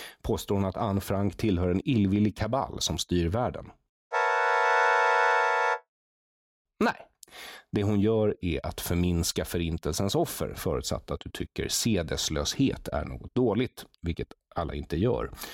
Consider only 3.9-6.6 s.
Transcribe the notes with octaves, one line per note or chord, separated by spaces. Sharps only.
A#4 B4 C#5 E5 F#5 A5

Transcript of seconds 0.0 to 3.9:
Påstår hon att Anne Frank tillhör en illvillig kabal som styr världen?